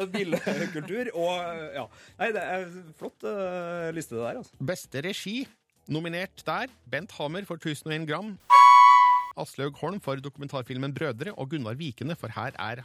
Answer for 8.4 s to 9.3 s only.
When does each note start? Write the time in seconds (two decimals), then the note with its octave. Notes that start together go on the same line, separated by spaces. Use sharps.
8.51 B5 C#6